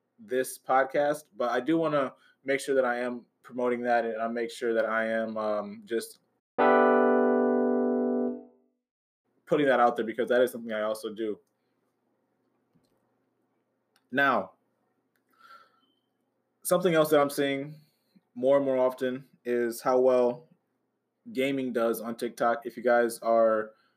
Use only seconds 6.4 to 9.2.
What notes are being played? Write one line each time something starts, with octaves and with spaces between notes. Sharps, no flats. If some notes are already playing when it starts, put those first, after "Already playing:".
B3 D4 G4 A4 B4 E5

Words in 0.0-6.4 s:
this podcast, but I do want to make sure that I am promoting that and I make sure that I am um, just